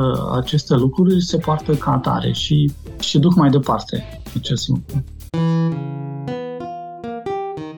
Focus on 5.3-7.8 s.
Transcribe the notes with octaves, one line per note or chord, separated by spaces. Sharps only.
E3
C#3
B3
F4
A#3
G4
D#3